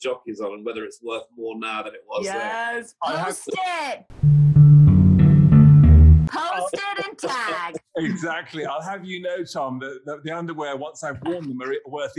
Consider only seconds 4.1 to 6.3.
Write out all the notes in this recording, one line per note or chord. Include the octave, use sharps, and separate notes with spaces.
D3
D3
F#2
D3 E3
D3 A3
D#2 A#3